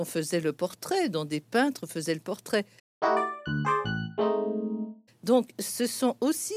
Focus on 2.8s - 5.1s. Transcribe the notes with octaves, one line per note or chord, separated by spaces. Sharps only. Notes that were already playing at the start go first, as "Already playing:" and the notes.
A3 D#4 E4 F#4 G4
D5
D2 F#6
G#4 C5 D5
A1 F#6
G#3 A3 C4 D#4